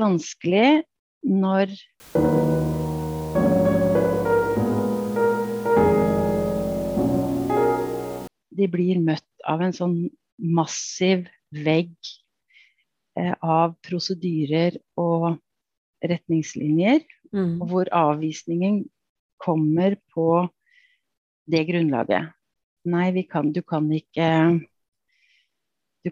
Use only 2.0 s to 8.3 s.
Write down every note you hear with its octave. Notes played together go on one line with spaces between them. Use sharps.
D#2 D#3 F#3 A#3 D#4 B4
A#1 G#2 F#3 C#4 C#5
C#5
B4
A#4
A#2 G#3 B3
A#4
A#4
F1 F2 D#3 G#3 G#4
B1 B2 F#3 C#4 F4
G#4
A#4